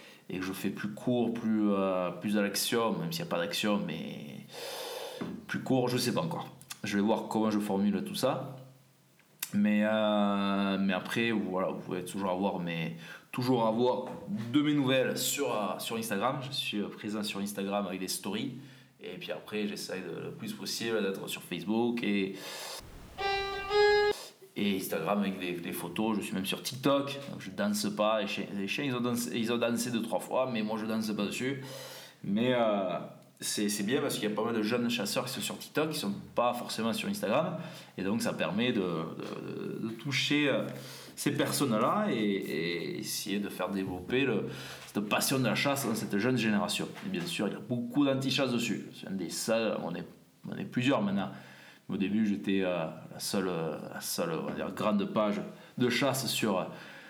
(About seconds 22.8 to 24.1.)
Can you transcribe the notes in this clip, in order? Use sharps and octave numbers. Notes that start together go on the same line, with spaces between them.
G4
G#4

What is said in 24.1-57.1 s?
et Instagram avec des, photos. Je suis même sur TikTok. Donc je danse pas. Les chiens, les chiens ils, ont dansé, ils ont dansé deux, trois fois, mais moi je danse pas dessus. Mais. Euh, c'est bien parce qu'il y a pas mal de jeunes chasseurs qui sont sur TikTok, qui sont pas forcément sur Instagram, et donc ça permet de, toucher euh, ces personnes-là et, essayer de faire développer cette passion de la chasse dans cette jeune génération. Et bien sûr, il y a beaucoup d'anti-chasse dessus. C'est un des seuls, on est, on plusieurs maintenant. Au début, j'étais euh, la seule, la seule grande page de chasse sur,